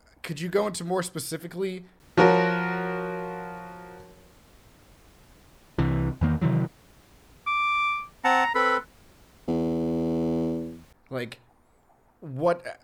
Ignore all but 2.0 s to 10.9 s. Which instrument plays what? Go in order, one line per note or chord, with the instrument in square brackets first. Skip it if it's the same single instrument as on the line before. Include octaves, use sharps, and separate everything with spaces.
[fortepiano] F3 F#4 A#4 C#5
[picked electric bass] C2 C3 E3
E2 D#3 A#3
C3 D#3 E3 F#3
[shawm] D6
[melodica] C4 F#5 A5 [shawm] A#5
[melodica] C4 A4 B4 [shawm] B5
[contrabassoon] E2